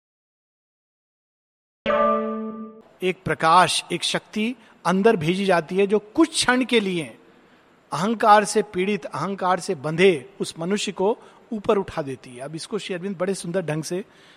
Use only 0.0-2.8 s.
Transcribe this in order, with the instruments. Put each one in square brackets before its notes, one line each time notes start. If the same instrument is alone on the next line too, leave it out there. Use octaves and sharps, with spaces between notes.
[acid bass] A3 [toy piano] C#5 D5 D6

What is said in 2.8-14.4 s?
एक प्रकाश, एक शक्ति अंदर भेजी जाती है जो कुछ क्षण के लिए अहंकार से पीड़ित, अहंकार से बंधे उस मनुष्य को ऊपर उठा देती है। अब इसको शेरविंद बड़े सुंदर ढंग से